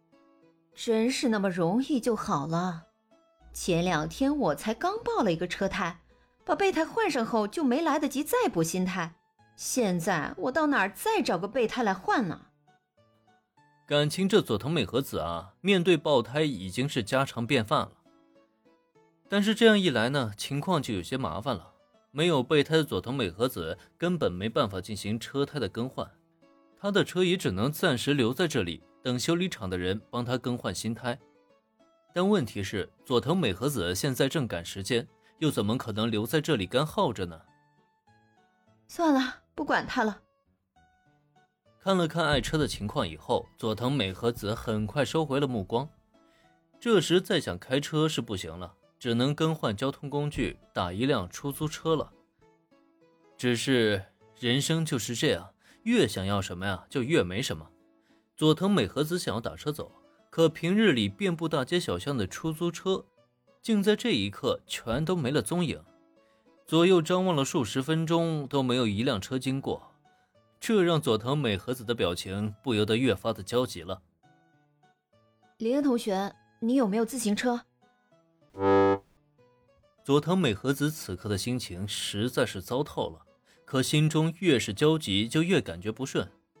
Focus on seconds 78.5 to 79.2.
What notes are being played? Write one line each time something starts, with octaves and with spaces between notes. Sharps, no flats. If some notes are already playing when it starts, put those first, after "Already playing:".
G2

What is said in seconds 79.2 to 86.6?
佐藤美和子此刻的心情实在是糟透了，可心中越是焦急，就越感觉不顺。